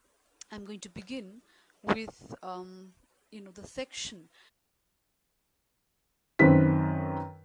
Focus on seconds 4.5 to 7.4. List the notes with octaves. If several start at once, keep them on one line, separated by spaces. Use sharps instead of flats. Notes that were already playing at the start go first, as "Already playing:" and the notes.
F#2 D#3 C4 B4 B6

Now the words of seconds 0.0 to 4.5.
I'm going to begin with um, you know the section.